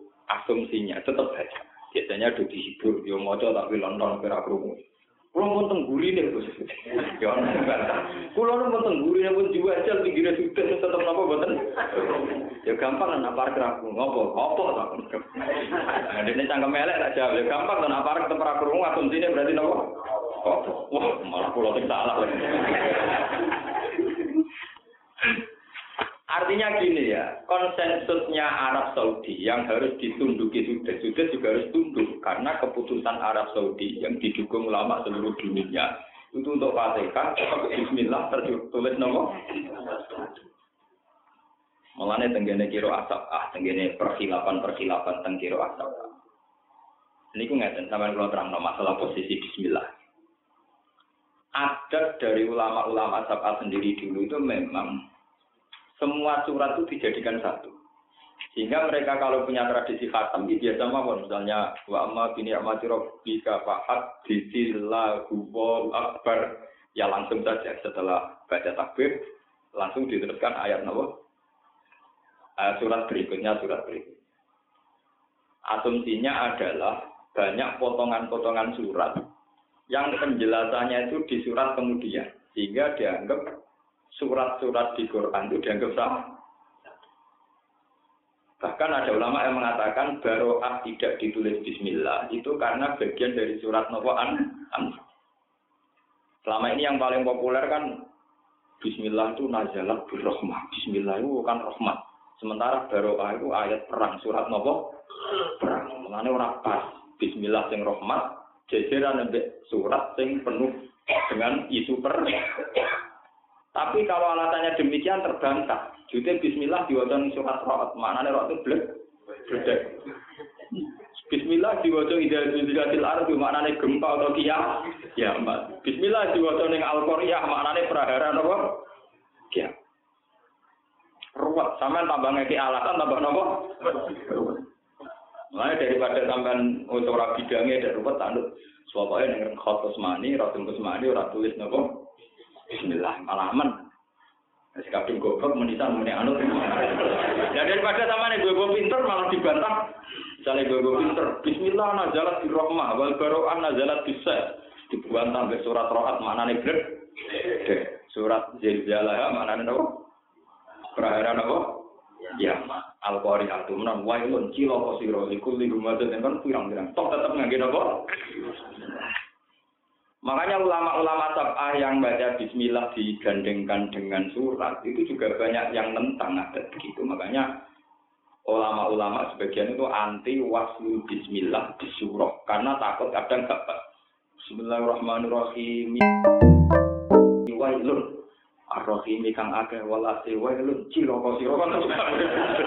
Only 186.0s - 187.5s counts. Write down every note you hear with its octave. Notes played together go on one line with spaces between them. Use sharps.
G#3 G5 B5 C7 E7
D#4 D5
E2 D#3 F3 A5
E4 C5 D5
G3 C4 D#4 A4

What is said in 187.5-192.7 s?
wailun Ar-Rahim kang akeh walase wailun cilaka sira